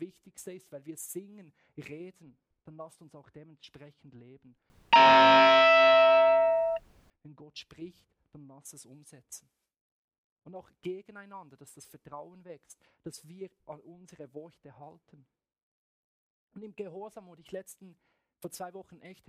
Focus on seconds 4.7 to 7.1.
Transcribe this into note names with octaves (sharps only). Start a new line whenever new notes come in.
E5 A#5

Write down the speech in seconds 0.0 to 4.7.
Wichtigste ist, weil wir singen, reden, dann lasst uns auch dementsprechend leben.